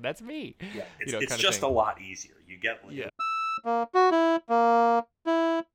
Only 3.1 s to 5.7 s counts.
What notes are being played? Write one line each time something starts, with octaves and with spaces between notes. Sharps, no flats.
E6
A#3
F#4
E4
A#3
E4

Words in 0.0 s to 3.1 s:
That's me. Yeah, it's, you know, it's just a lot easier. You get yeah.